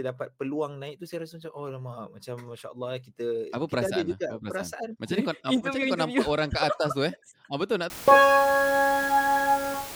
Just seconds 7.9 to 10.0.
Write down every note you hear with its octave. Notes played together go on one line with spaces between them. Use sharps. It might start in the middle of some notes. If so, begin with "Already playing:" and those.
C#4 C#5 G#5